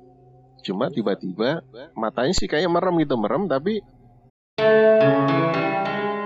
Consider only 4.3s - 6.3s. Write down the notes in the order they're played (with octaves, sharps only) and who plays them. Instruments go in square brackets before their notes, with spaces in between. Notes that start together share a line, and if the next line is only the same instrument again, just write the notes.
[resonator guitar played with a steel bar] A3
C#3
E3
G3
G#3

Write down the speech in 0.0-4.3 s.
Cuma tiba-tiba matanya sih kayak merem gitu, merem tapi